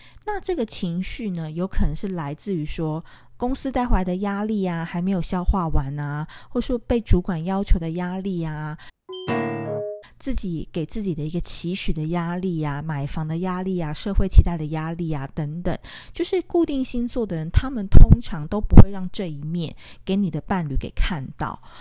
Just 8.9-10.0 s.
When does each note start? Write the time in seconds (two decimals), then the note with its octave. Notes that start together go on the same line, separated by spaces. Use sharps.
9.09 F#4 G7
9.28 A2 D3 A#3 E4 A#6 E7
9.65 G#4 D#5